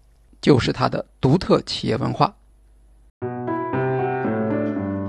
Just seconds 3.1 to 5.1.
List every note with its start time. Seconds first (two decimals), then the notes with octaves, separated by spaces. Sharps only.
3.22 B2
3.47 E4
3.73 C3
3.99 F#4
4.25 A2
4.50 D4
4.76 G2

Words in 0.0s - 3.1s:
就是它的独特企业文化。